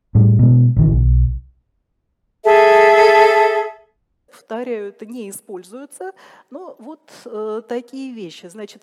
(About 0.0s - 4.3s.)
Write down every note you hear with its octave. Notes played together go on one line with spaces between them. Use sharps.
A2 G3
B2 G#3
A1 D#3 E3
B1
G#4 A4 E5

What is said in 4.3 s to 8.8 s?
повторяю, это не используется, но вот такие вещи. Значит,